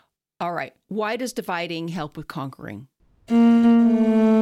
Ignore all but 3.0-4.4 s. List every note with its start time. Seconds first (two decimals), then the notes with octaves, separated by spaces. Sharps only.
3.30 A#3
3.84 A3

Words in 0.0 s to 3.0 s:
All right, why does dividing help with conquering?